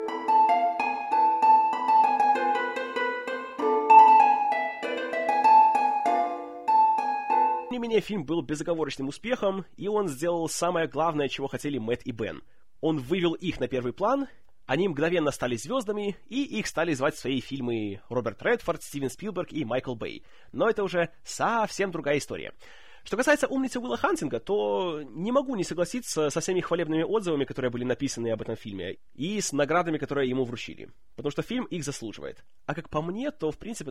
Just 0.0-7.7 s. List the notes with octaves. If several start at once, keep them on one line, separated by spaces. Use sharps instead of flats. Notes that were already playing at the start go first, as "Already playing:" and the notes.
Already playing: E4 A4
B5
A5
F5
G#5
E4 B4 A5
A5
B5
A5
G#5
G#5
F4 B4 C5
B4
C5
B4
C5
D4 F4 A4 B5
A5
B5
A5
G#5
E5
E4 B4 D5
C5
E5
G#5
A5
G#5
D4 F4 B4 F5
A5
G#5
F4 B4 A5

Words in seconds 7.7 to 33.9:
не менее, фильм был безоговорочным успехом, и он сделал самое главное, чего хотели Мэтт и Бен. Он вывел их на первый план, они мгновенно стали звездами, и их стали звать в свои фильмы Роберт Редфорд, Стивен Спилберг и Майкл Бэй. Но это уже совсем другая история. Что касается умницы Уилла Хантинга, то не могу не согласиться со всеми хвалебными отзывами, которые были написаны об этом фильме, и с наградами, которые ему вручили. Потому что фильм их заслуживает. А как по мне, то, в принципе,